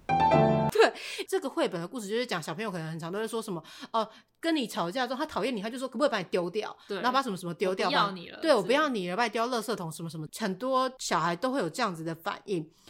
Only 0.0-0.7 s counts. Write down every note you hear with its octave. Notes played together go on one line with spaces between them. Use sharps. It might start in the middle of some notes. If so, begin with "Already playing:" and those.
E2 G5
A5
D3 F3 A3 E5 G5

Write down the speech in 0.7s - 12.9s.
对，这个绘本的故事就是讲小朋友可能很常都会说什么哦，跟你吵架之后他讨厌你，他就说可不可以把你丢掉？对，然后把什么什么丢掉？不要你了。对，我不要你了，把你丢垃圾桶什么什么。很多小孩都会有这样子的反应。